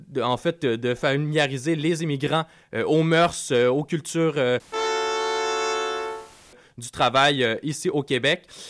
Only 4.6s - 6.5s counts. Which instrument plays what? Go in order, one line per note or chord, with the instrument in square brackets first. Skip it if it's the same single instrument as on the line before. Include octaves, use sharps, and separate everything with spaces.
[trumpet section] C#4 F4 F#4 A4